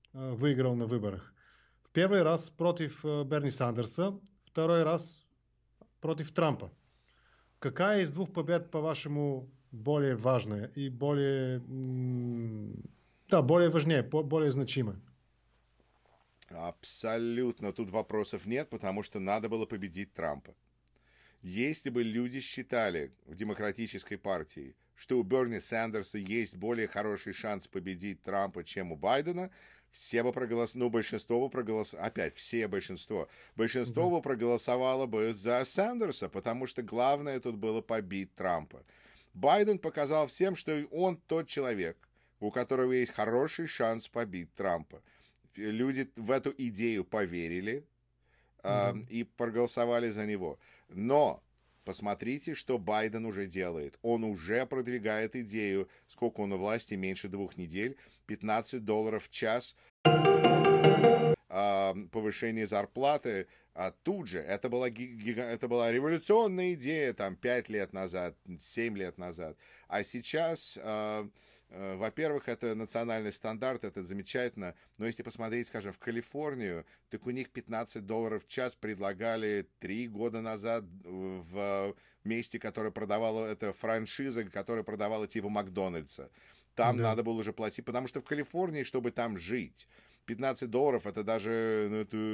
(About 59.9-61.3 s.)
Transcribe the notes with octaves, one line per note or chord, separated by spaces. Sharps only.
D#3 F4
G4
D#2 F4
G4
D#3 G3
A#3